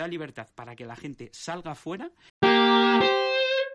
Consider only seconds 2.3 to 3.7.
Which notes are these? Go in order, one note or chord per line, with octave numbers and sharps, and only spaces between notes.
A#3 G4
C5